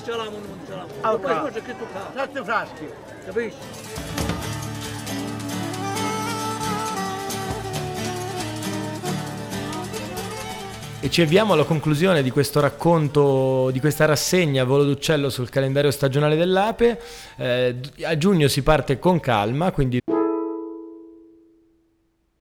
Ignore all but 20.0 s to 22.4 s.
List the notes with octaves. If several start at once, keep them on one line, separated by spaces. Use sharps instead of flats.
E4 G#4 A4